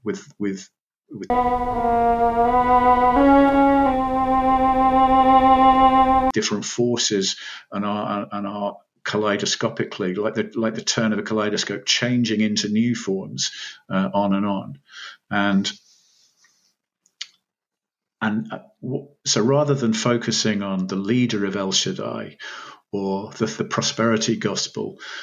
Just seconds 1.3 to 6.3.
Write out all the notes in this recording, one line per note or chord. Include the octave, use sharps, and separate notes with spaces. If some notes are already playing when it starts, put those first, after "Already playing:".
Already playing: B3
A#3
B3
C#4
C#4
C4